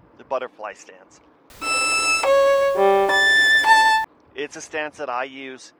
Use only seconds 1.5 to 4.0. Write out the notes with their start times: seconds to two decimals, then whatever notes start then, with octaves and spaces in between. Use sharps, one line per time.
1.64 E6
2.26 C#5
2.77 G3
3.10 A6
3.66 A5